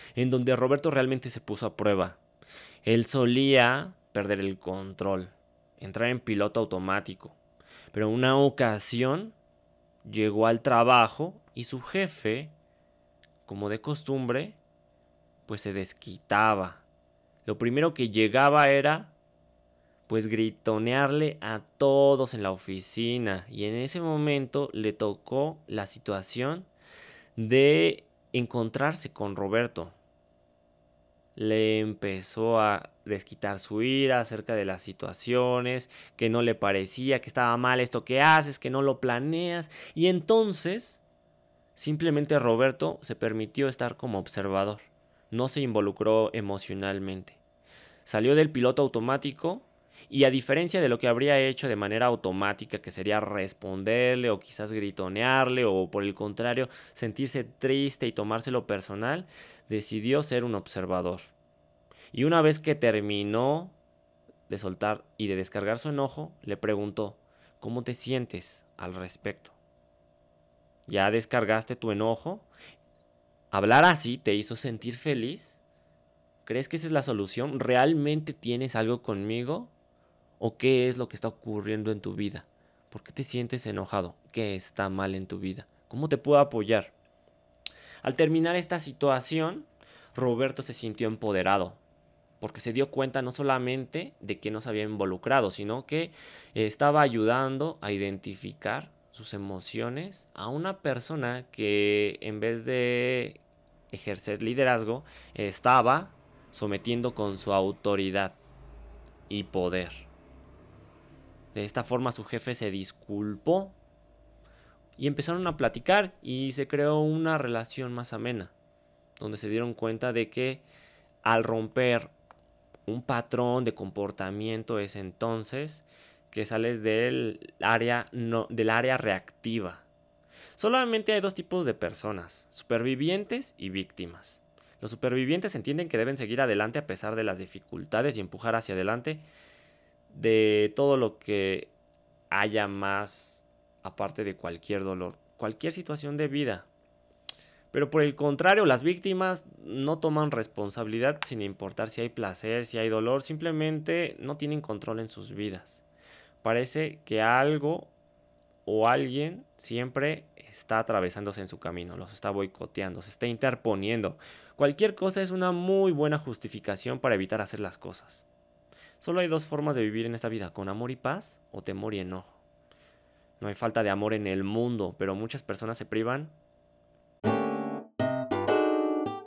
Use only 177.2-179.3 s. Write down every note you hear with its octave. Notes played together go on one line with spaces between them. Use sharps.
D3 A3 A#3 C#4 G4
C3 D#5
G2 F4 G4 F5
D4 D#4 F#4 G#4 A4 C5
G4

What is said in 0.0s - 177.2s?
en donde Roberto realmente se puso a prueba. Él solía perder el control, entrar en piloto automático, pero una ocasión llegó al trabajo y su jefe, como de costumbre, pues se desquitaba. Lo primero que llegaba era pues gritonearle a todos en la oficina y en ese momento le tocó la situación de encontrarse con Roberto. Le empezó a desquitar su ira acerca de las situaciones, que no le parecía, que estaba mal esto que haces, que no lo planeas. Y entonces, simplemente Roberto se permitió estar como observador. No se involucró emocionalmente. Salió del piloto automático y a diferencia de lo que habría hecho de manera automática, que sería responderle o quizás gritonearle o por el contrario sentirse triste y tomárselo personal, decidió ser un observador. Y una vez que terminó de soltar y de descargar su enojo, le preguntó, ¿cómo te sientes al respecto? ¿Ya descargaste tu enojo? ¿Hablar así te hizo sentir feliz? ¿Crees que esa es la solución? ¿Realmente tienes algo conmigo? ¿O qué es lo que está ocurriendo en tu vida? ¿Por qué te sientes enojado? ¿Qué está mal en tu vida? ¿Cómo te puedo apoyar? Al terminar esta situación, Roberto se sintió empoderado, porque se dio cuenta no solamente de que no se había involucrado, sino que estaba ayudando a identificar sus emociones a una persona que en vez de ejercer liderazgo estaba sometiendo con su autoridad y poder. De esta forma su jefe se disculpó y empezaron a platicar y se creó una relación más amena, donde se dieron cuenta de que al romper un patrón de comportamiento es entonces que sales del área, no, del área reactiva. Solamente hay dos tipos de personas, supervivientes y víctimas. Los supervivientes entienden que deben seguir adelante a pesar de las dificultades y empujar hacia adelante de todo lo que haya más aparte de cualquier dolor, cualquier situación de vida. Pero por el contrario, las víctimas no toman responsabilidad sin importar si hay placer, si hay dolor, simplemente no tienen control en sus vidas. Parece que algo o alguien siempre está atravesándose en su camino, los está boicoteando, se está interponiendo. Cualquier cosa es una muy buena justificación para evitar hacer las cosas. Solo hay dos formas de vivir en esta vida, con amor y paz o temor y enojo. No hay falta de amor en el mundo, pero muchas personas se privan